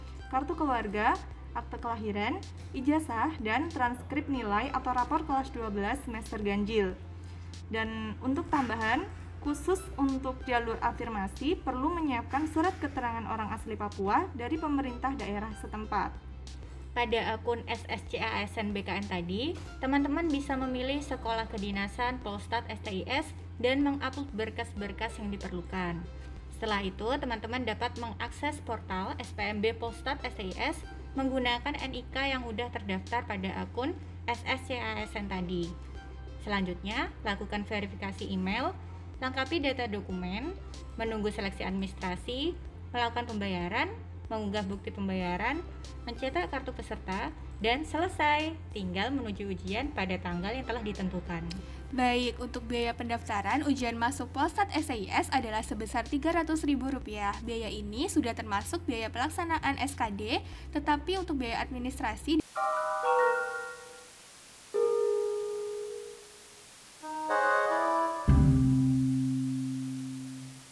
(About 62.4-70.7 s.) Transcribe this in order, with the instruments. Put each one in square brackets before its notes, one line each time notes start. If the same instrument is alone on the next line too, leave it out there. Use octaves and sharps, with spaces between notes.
[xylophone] D#5 G5 C6 D6 E6 F6
B5 D#6 F#6
B4 G5 A#5 C#6 F6 E7
A#4 F6 F#6 A#6
[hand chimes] G#4 A#4
[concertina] D#4
G#4 C5 C#5 D#5 F#5
E4 D5
[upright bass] C3 C4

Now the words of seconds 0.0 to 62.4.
kartu keluarga, akte kelahiran, ijazah, dan transkrip nilai atau rapor kelas 12 semester ganjil. Dan untuk tambahan, khusus untuk jalur afirmasi perlu menyiapkan surat keterangan orang asli Papua dari pemerintah daerah setempat. Pada akun SSCASN BKN tadi, teman-teman bisa memilih sekolah kedinasan Polstat STIS dan mengupload berkas-berkas yang diperlukan. Setelah itu, teman-teman dapat mengakses portal SPMB Polstat STIS menggunakan NIK yang sudah terdaftar pada akun SSCASN tadi. Selanjutnya, lakukan verifikasi email, lengkapi data dokumen, menunggu seleksi administrasi, melakukan pembayaran, mengunggah bukti pembayaran, mencetak kartu peserta, dan selesai. Tinggal menuju ujian pada tanggal yang telah ditentukan. Baik, untuk biaya pendaftaran, ujian masuk Polsat SIS adalah sebesar Rp300.000. Biaya ini sudah termasuk biaya pelaksanaan SKD, tetapi untuk biaya administrasi